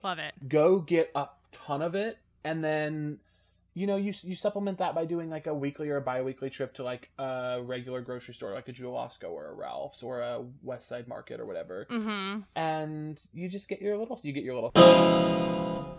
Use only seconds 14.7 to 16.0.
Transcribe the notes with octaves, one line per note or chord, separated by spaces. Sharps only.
C#2 B2 E3 F3 G#4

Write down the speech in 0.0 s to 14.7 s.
Love it. Go get a ton of it and then you know you you supplement that by doing like a weekly or a bi-weekly trip to like a regular grocery store like a Jewel-Osco or a Ralph's or a West Side Market or whatever mm-hmm and you just get your little you get your little